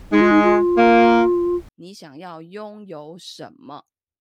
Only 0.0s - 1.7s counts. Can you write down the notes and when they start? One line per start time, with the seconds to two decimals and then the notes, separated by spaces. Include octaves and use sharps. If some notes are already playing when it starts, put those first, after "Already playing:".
0.11 G#3 D#4
0.21 F4
0.31 D#4
0.44 F4
0.76 A#3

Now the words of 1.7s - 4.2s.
你想要拥有什么？